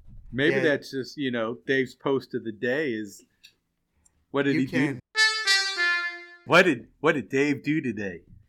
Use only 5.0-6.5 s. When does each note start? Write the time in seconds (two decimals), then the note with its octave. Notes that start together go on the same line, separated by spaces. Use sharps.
5.16 A4
5.46 G4
5.77 F4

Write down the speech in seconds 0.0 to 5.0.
maybe Yeah. that's just you know Dave's post of the day is what did You he can- do?